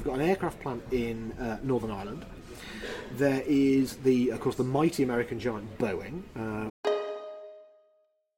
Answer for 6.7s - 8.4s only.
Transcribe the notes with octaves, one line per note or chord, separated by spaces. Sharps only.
G#4 D#5